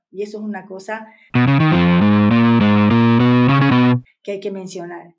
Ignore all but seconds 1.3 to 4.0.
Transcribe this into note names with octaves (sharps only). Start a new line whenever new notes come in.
B2
C#3
D#3
F2 F3
G#2 G#3
A#2 A#3
G#2 G#3
A#2 A#3
B2 B3
C#3 C#4
C#4
B2 B3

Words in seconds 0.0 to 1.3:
Y eso es una cosa